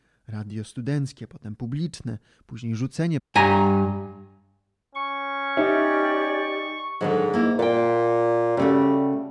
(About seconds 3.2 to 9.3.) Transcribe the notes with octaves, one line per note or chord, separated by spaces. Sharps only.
G2 G#5 A#5
C#4 C#6
D#4 G4 C#5 D5 E5
G#2 D3 D#3 F#3
A#3 E4
A#2 D5 G5
C#3 G3 A3 F#4